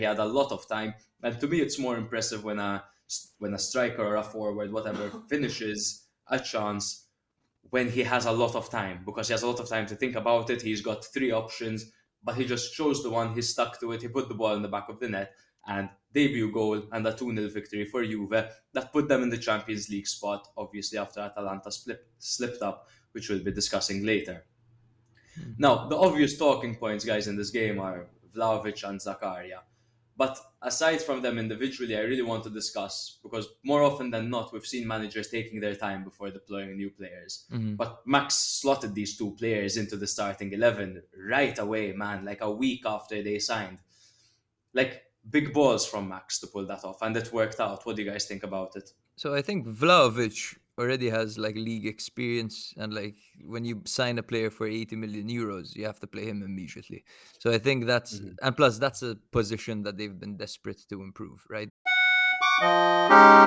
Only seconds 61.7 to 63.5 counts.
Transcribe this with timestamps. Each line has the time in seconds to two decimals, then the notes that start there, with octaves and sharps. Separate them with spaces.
61.86 F#5
62.41 F#5 C#6 D6
62.61 F3 D#5
63.10 G#3 C#4 D#4 G4